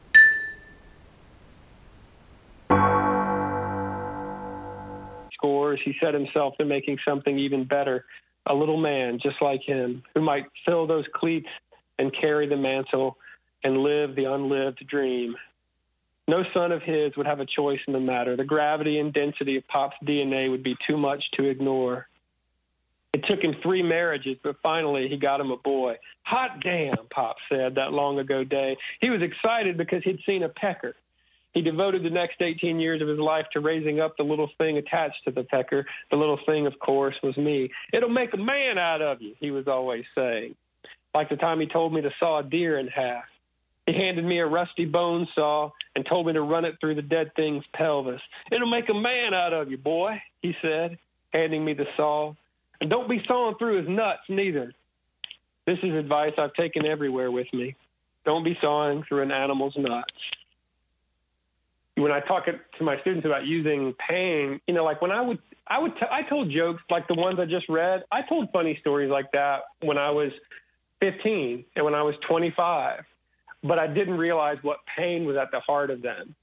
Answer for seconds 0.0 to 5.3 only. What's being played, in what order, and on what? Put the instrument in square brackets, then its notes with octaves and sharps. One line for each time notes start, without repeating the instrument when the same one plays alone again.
[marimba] A6
[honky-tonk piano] G1 C#6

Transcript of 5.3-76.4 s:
scores, he set himself to making something even better a little man just like him who might fill those cleats and carry the mantle and live the unlived dream. No son of his would have a choice in the matter. The gravity and density of Pop's DNA would be too much to ignore. It took him three marriages, but finally he got him a boy. Hot damn, Pop said that long ago day. He was excited because he'd seen a pecker. He devoted the next 18 years of his life to raising up the little thing attached to the pecker. The little thing, of course, was me. It'll make a man out of you, he was always saying. Like the time he told me to saw a deer in half. He handed me a rusty bone saw and told me to run it through the dead thing's pelvis. It'll make a man out of you, boy, he said, handing me the saw. And don't be sawing through his nuts, neither. This is advice I've taken everywhere with me. Don't be sawing through an animal's nuts. When I talk to my students about using pain, you know, like when I would, I would, t- I told jokes like the ones I just read. I told funny stories like that when I was 15 and when I was 25 but I didn't realize what pain was at the heart of them.